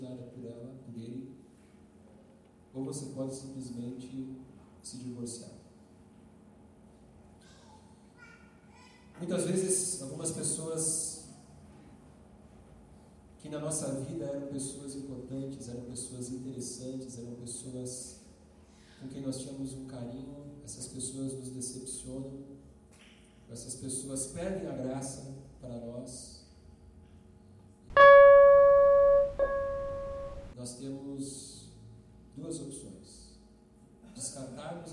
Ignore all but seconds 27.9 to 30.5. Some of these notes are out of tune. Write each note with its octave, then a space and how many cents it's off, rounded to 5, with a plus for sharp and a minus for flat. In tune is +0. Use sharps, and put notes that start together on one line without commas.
C#5 +20
C#5 -5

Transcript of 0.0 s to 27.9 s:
nada por ela, por ele, ou você pode simplesmente se divorciar. Muitas vezes, algumas pessoas que na nossa vida eram pessoas importantes, eram pessoas interessantes, eram pessoas com quem nós tínhamos um carinho, essas pessoas nos decepcionam, essas pessoas perdem a graça para nós. E